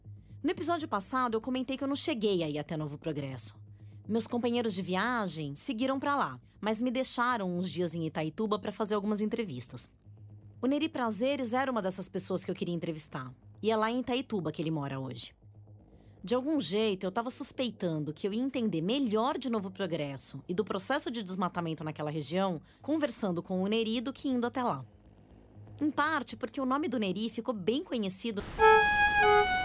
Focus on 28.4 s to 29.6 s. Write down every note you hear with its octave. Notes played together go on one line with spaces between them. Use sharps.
A4 G#5
G#4 F#5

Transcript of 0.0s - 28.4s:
No episódio passado, eu comentei que eu não cheguei aí até Novo Progresso. Meus companheiros de viagem seguiram para lá, mas me deixaram uns dias em Itaituba para fazer algumas entrevistas. O Neri Prazeres era uma dessas pessoas que eu queria entrevistar, e é lá em Itaituba que ele mora hoje. De algum jeito, eu estava suspeitando que eu ia entender melhor de Novo Progresso e do processo de desmatamento naquela região conversando com o Neri do que indo até lá. Em parte porque o nome do Neri ficou bem conhecido